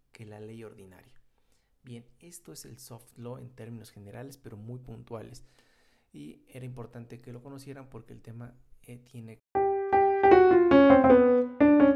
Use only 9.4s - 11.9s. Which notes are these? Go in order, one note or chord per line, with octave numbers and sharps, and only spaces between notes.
G4
G4
G4
F#4
F4
C#4
C4
C4
B3
D4
C#4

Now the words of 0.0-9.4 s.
que la ley ordinaria. Bien, esto es el soft law en términos generales, pero muy puntuales. Y era importante que lo conocieran porque el tema eh, tiene